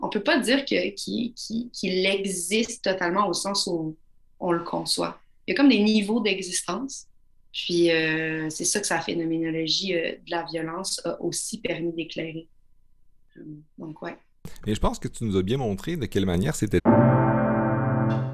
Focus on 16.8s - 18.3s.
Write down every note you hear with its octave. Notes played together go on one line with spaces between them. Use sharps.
A#1 A2 C3